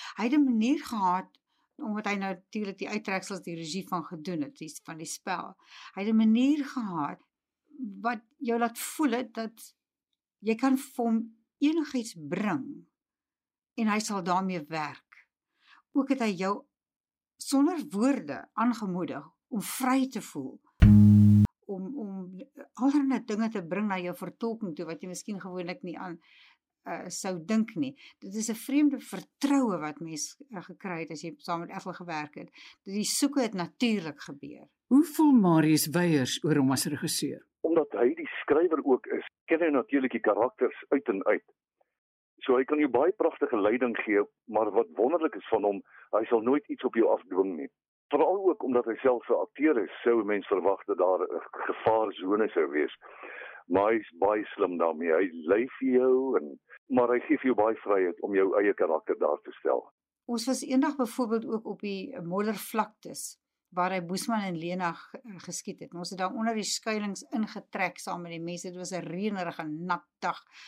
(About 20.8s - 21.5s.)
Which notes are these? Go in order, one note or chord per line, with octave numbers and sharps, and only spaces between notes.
G#2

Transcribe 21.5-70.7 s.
om om allerlei dinge te bring na jou vertolking toe wat jy miskien gewoonlik nie aan uh, sou dink nie. Dit is 'n vreemde vertroue wat mens uh, gekry het as jy saam met Ethel gewerk het. Dit die soeke het natuurlik gebeur. Hoe voel Marius Weyers oor hom as regisseur? Omdat hy die skrywer ook is, ken hy natuurlik die karakters uit en uit. So hy kan jou baie pragtige leiding gee, maar wat wonderlik is van hom, hy sal nooit iets op jou afdwing nie. Veral ook omdat hy self 'n akteur is, sou mense verwag dat daar 'n gevaarsone sou wees. Maar hy's baie slim daarmee. Hy lei vir jou en maar hy gee vir jou baie vryheid om jou eie karakter daar te stel. Ons was eendag byvoorbeeld ook op die Moddervlaktes waar hy Boesman en Lena geskiet het. Ons het daar onder die skuilings ingetrek saam met die mense. Dit was 'n reënerige nat dag.